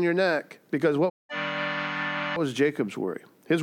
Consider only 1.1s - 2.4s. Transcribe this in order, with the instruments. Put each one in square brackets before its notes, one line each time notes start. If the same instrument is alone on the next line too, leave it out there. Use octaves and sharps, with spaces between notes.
[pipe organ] D#3 G3 B3 D4 D5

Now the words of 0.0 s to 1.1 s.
your neck because what